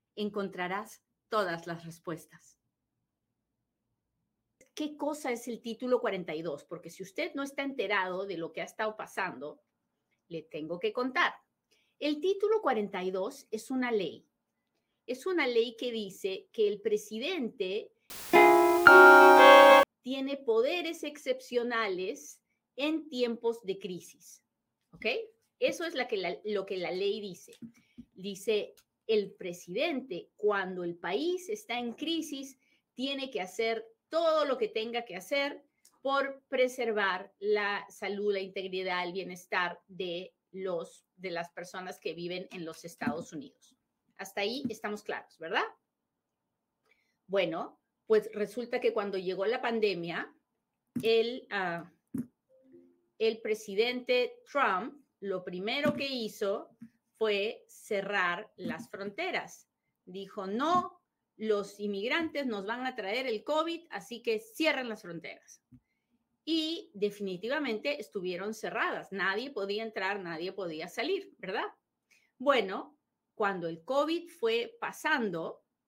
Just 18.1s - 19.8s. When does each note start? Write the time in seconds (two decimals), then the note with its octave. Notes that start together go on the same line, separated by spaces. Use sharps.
18.33 E4 F4 G#4
18.87 C#4 D#4 F#4 G5 F6
19.38 C5 C#5